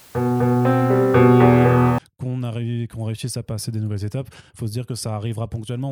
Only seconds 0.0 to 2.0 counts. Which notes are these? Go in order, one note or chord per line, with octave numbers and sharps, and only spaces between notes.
B2
B2
C4
G3
B2
E2
B2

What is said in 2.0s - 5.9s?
qu'on qu'on réussisse à passer des nouvelles étapes, faut se dire que ça arrivera ponctuellement.